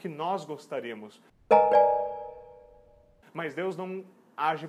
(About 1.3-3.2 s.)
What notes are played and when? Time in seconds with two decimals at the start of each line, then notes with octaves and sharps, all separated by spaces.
1.51 A#4 B4 D#5 G#5 A#5
1.72 B4 D5 G#5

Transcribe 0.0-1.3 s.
que nós gostaríamos.